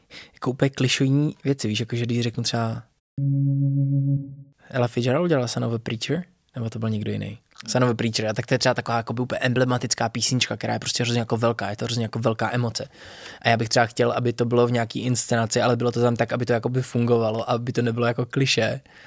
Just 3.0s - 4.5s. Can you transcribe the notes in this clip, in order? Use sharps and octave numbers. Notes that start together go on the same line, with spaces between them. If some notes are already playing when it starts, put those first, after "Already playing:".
C#3